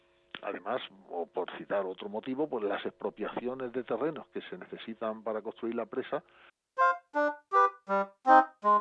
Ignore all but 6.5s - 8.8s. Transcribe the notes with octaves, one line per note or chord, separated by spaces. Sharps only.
C5 F5
D4
G4 B4
G3
C4 D#4
G#3